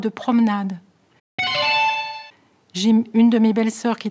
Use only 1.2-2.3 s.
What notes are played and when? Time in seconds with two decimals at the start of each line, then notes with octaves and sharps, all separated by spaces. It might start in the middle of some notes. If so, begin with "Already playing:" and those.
1.39 F#5
1.47 C6
1.55 D5
1.63 A5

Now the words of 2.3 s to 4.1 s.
J'ai une de mes belles-sœurs qui